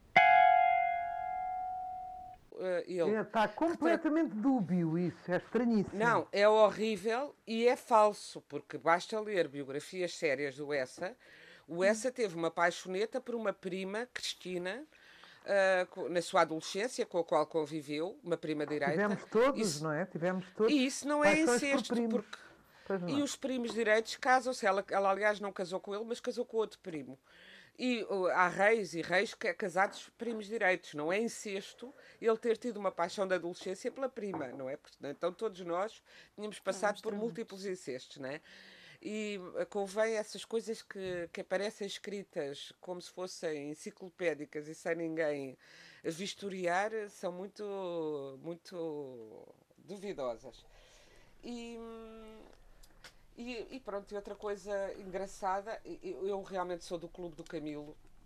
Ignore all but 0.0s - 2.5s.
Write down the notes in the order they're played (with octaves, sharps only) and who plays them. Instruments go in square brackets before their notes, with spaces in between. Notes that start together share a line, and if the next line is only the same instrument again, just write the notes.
[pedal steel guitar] F5 F#5 G#5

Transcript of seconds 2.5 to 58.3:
Uh, ele, é, está completamente retrat... dúbio isso, é estranhíssimo. Não, é horrível e é falso, porque basta ler biografias sérias do Essa. O Essa teve uma paixoneta por uma prima, Cristina, Uh, na sua adolescência, com a qual conviveu, uma prima direita. Tivemos todos, isso, não é? Tivemos todos. E isso não é incesto, por porque e os primos direitos casam-se. Ela, ela, aliás, não casou com ele, mas casou com outro primo. E uh, há reis e reis que é casados primos direitos, não é incesto ele ter tido uma paixão da adolescência pela prima, não é? Então todos nós tínhamos passado por múltiplos incestos, não é? E uh, convém essas coisas que, que aparecem escritas como se fossem enciclopédicas e sem ninguém vistoriar, são muito, muito duvidosas. E, hum, e, e, pronto, e outra coisa engraçada, eu, eu, realmente sou do Clube do Camilo,